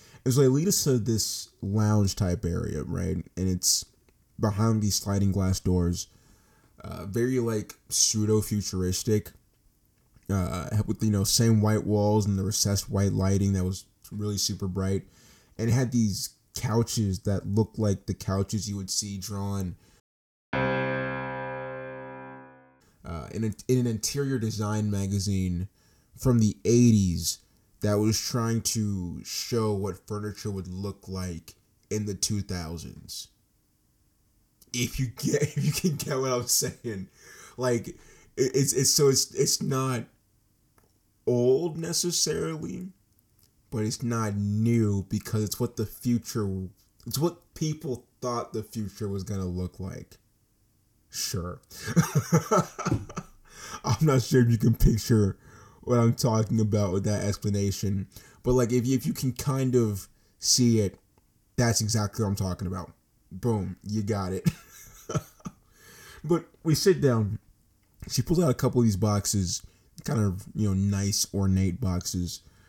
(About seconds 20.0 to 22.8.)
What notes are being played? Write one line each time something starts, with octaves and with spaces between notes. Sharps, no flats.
C2 C5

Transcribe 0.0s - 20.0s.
It so they lead us to this lounge type area, right? And it's behind these sliding glass doors uh, very like pseudo futuristic. Uh, with you know same white walls and the recessed white lighting that was really super bright, and it had these couches that looked like the couches you would see drawn